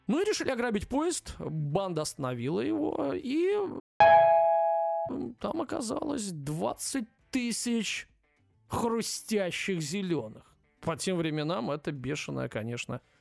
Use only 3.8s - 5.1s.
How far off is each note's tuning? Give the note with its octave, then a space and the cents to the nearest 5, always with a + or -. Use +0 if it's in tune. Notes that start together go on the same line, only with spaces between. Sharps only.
E5 +15 G#5 +0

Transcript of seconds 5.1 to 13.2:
там оказалось 20 тысяч хрустящих зеленых. По тем временам это бешеная, конечно,